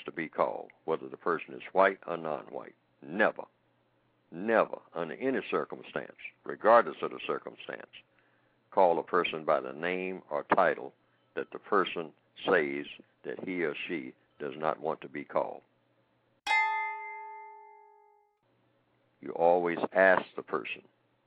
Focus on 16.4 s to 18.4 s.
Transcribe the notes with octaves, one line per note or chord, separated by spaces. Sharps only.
G#4 A5